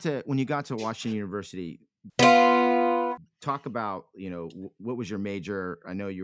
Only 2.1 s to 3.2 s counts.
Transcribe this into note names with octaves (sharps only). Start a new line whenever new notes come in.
B3 F4